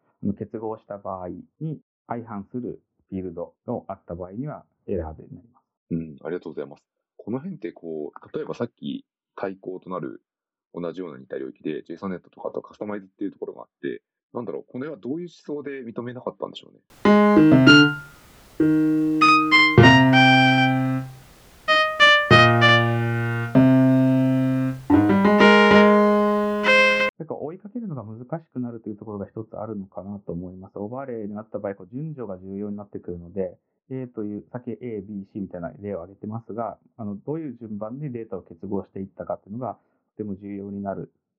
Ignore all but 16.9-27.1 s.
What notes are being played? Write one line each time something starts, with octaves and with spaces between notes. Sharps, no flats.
G#3
D#3
C3
D3 F6
D#3
D#6
C6
A#2
C3 A#5
G5
D#5
D5
A#2 D#5
D5
C3
G2
G#2
G3
G#3
G#3 A#4
G#3
C5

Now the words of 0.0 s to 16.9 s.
あの結合した場合に相反するフィールドがあった場合にはエラーでになります。うん、ありがとうございます。この辺ってこう、例えばさっき対抗となる 同じような似た領域で JSONNet とかとカスタマイズっていうところがあって、なんだろう、これはどういう思想で認めなかったんでしょうね。